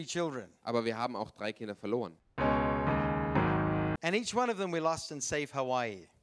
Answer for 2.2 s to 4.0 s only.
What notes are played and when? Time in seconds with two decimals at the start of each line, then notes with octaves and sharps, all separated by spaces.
2.38 C#2 B2 G#3 C#4
2.87 D#2 C#3 G#3
3.35 G#1 G#2 D#3 F#3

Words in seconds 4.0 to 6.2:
And each one of them we lost in safe Hawaii.